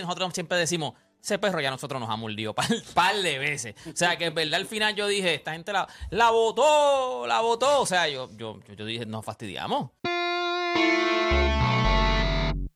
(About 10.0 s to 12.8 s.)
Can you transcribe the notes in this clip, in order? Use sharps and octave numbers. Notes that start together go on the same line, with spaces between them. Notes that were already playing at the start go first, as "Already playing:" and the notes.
F4
A3 E4
C#2
B1
F#1 D#2 E5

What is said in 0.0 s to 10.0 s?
nosotros siempre decimos, ese perro ya nosotros nos ha mordido par, par de veces. O sea, que en verdad al final yo dije, esta gente la, la votó, la votó. O sea, yo, yo, yo, yo dije, nos fastidiamos.